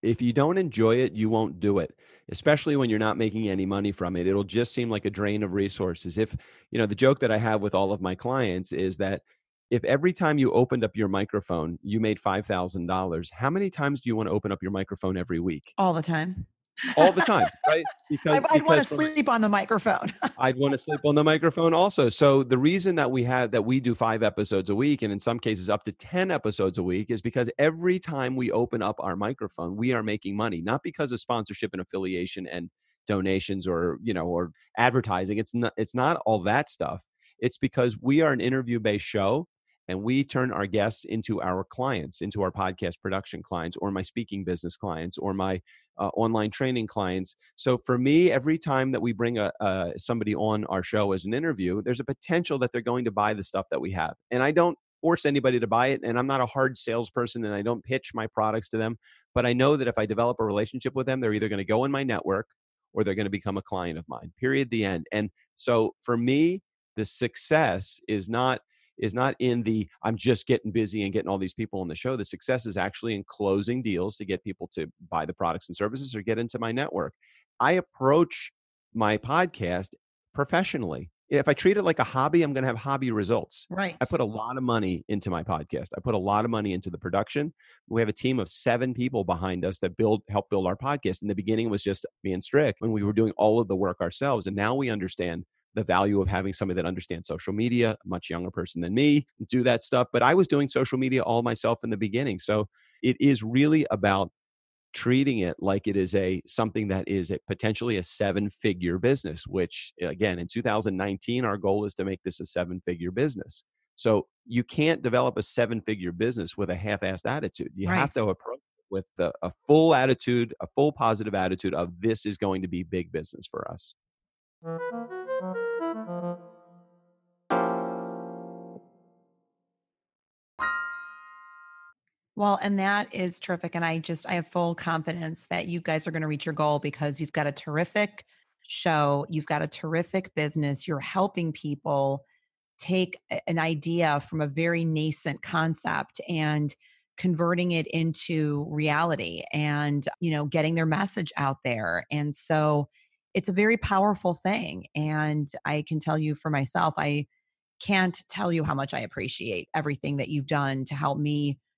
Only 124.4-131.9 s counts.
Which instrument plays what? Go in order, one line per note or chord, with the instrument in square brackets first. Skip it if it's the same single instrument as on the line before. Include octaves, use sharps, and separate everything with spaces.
[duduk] E3
B4
A#3
F#4
C5
F#3
A#4
E4
A3
F3
F3
[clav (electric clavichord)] F3 A#3 C#4 E4 F4 G4
[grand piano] C6 D#6 F6 A#6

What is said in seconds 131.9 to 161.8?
well, and that is terrific. And I just, I have full confidence that you guys are going to reach your goal because you've got a terrific show, you've got a terrific business, you're helping people take an idea from a very nascent concept and converting it into reality and you know getting their message out there and so it's a very powerful thing and i can tell you for myself i can't tell you how much i appreciate everything that you've done to help me